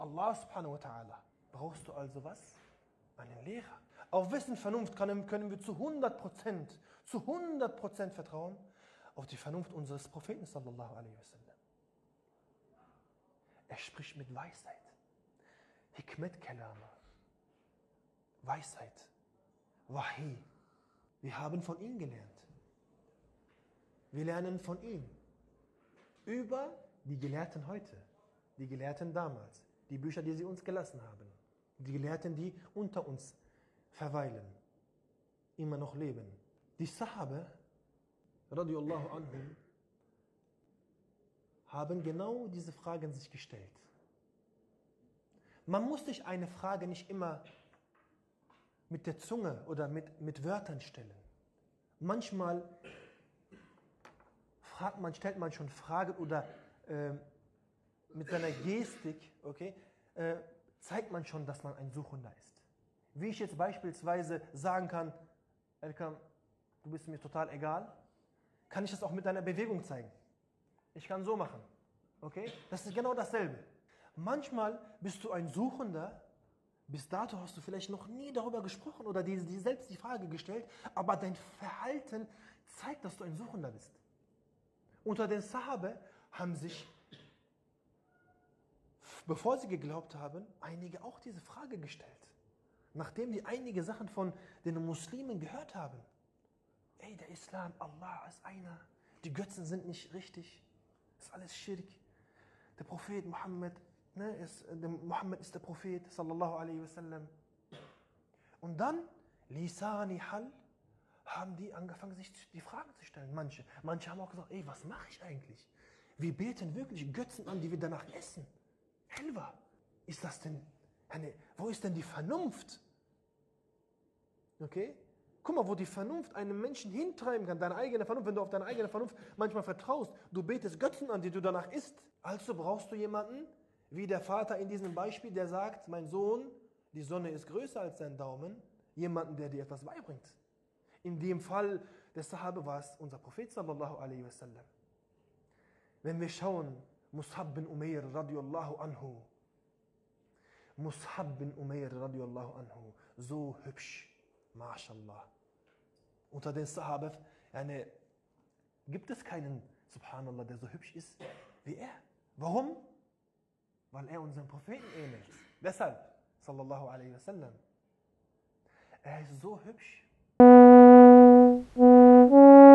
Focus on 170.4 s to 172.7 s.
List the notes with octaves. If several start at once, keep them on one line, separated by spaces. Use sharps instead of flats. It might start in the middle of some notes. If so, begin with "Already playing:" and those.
Already playing: B3
B3
C#4